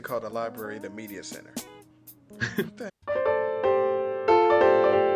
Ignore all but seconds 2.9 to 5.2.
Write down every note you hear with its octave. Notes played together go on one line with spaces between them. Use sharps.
D5
C5
A4 D5
G4 C5
F4 A4
D5
G4 C5
D5
G4 C5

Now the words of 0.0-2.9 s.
call the library the media center. what the